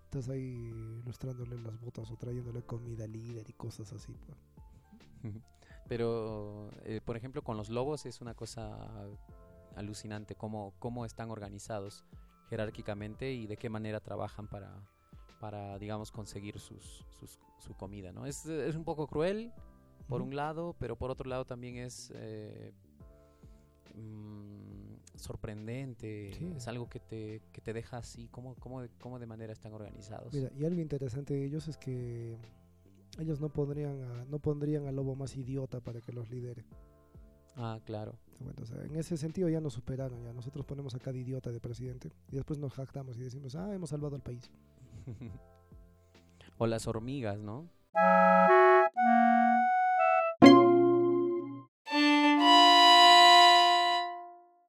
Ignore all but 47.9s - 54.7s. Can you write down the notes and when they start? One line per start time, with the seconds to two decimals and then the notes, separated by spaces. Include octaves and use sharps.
47.96 F#3 E5 G#5
48.48 F#4
48.98 A#3 F#5
49.98 E5
50.42 B2 C#4 F4 C6
51.89 D4 A5
52.41 F4 B5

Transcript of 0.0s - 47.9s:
Estás ahí ilustrándole las botas o trayéndole comida líder y cosas así. Pues. Pero, eh, por ejemplo, con los lobos es una cosa alucinante cómo, cómo están organizados jerárquicamente y de qué manera trabajan para, para digamos, conseguir sus, sus- su comida, ¿no? Es, es un poco cruel, por un lado, pero por otro lado también es eh, mm, sorprendente, Sí. es algo que te, que te deja así, ¿cómo, cómo, de- cómo de manera están organizados? Mira, y algo interesante de ellos es que ellos no pondrían, a, no pondrían al lobo más idiota para que los lidere. Ah, claro. Bueno, o sea, en ese sentido ya nos superaron, ya nosotros ponemos a cada idiota de presidente y después nos jactamos y decimos, ah, hemos salvado al país. o las hormigas, ¿no?